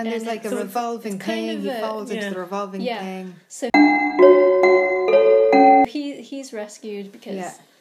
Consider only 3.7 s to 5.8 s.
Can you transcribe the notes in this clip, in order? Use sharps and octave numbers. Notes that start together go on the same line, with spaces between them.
D4 F#5
F#4 C#5
F#4 F#5
A4 C#5
C#4 F#5